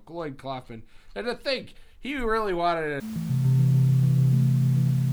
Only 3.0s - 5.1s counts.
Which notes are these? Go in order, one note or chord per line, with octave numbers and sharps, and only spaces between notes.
A3
E3
C3
C3
E3
C3
C3
E3
C3
A3
C3
C3
E3
E3